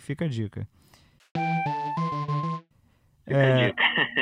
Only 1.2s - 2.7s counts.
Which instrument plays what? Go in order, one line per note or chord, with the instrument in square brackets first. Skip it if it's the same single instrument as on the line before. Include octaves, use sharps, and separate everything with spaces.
[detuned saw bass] E3 [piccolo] G5
[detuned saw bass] D3 [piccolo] A5
[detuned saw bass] E3 [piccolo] C6
[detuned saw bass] D3
[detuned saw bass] D3 [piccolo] C6
[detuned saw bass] E3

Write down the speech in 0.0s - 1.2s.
Fica a dica.